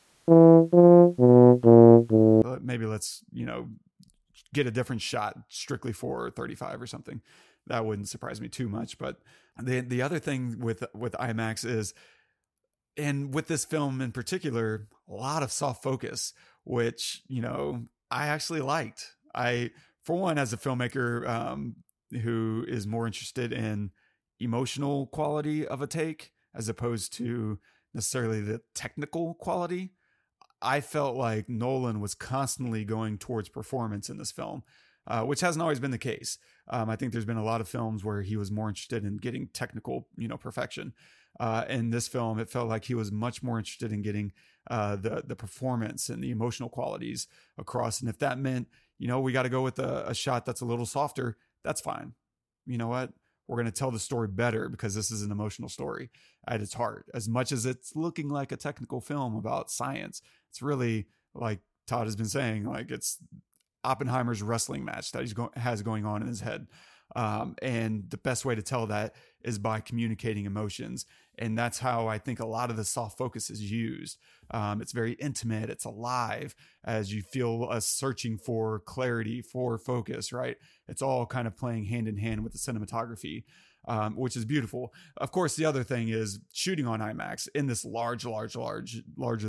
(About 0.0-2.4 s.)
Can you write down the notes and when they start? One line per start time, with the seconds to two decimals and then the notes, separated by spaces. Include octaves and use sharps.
0.28 E3
0.73 F3
1.20 B2
1.65 A#2
2.11 A2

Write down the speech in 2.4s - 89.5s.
maybe let's, you know, get a different shot strictly for 35 or something. That wouldn't surprise me too much. But the the other thing with with IMAX is, and with this film in particular, a lot of soft focus, which you know I actually liked. I, for one, as a filmmaker um, who is more interested in emotional quality of a take as opposed to necessarily the technical quality. I felt like Nolan was constantly going towards performance in this film, uh, which hasn't always been the case. Um, I think there's been a lot of films where he was more interested in getting technical, you know, perfection. Uh, in this film, it felt like he was much more interested in getting uh, the the performance and the emotional qualities across. And if that meant, you know, we got to go with a, a shot that's a little softer, that's fine. You know what? We're going to tell the story better because this is an emotional story at its heart. As much as it's looking like a technical film about science, it's really like Todd has been saying, like it's Oppenheimer's wrestling match that he go- has going on in his head. Um, and the best way to tell that is by communicating emotions. And that's how I think a lot of the soft focus is used. Um, it's very intimate, it's alive as you feel us searching for clarity, for focus, right? It's all kind of playing hand in hand with the cinematography. Um, which is beautiful. Of course, the other thing is shooting on IMAX in this large, large, large, larger